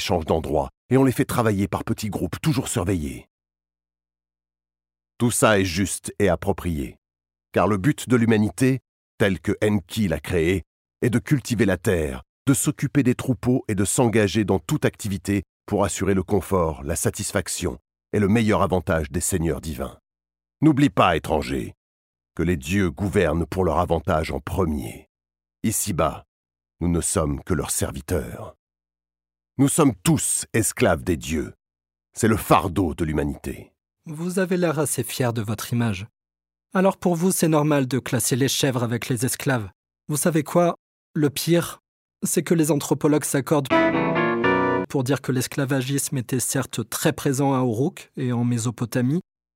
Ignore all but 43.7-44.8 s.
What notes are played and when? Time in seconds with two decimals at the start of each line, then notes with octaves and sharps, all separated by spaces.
43.71 G1 C#3 B3 E4
43.93 C2 C#3 E3 F#3 A3
44.15 A#2 D4 F4 C#5
44.44 B1 F#2 A#4 B4 D5